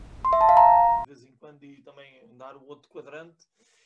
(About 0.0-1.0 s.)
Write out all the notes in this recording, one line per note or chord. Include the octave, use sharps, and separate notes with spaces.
C6
E5
A5
F5
A#5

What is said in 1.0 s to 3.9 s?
vez em quando e também dar o outro quadrante